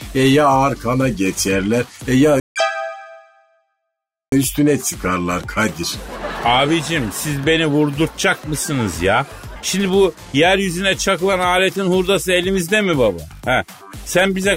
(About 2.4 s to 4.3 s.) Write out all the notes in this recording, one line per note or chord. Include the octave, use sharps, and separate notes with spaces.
E5 G5 D#6 G6 G#6 D7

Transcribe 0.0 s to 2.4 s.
e ya arkana geçerler e ya